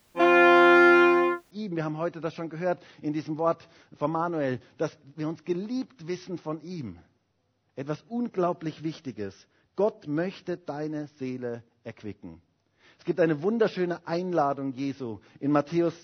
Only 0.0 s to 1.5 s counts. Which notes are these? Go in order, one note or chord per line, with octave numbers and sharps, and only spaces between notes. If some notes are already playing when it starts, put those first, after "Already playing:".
F3 C4 F4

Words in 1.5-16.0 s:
ihm. Wir haben heute das schon gehört in diesem Wort von Manuel, dass wir uns geliebt wissen von ihm. Etwas unglaublich Wichtiges. Gott möchte deine Seele erquicken. Es gibt eine wunderschöne Einladung Jesu in Matthäus